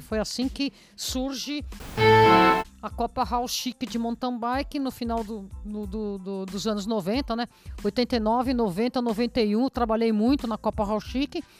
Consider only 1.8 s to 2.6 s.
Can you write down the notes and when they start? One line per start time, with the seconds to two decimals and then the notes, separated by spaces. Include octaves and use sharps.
1.97 A2 A4
2.23 F#3 C4 E4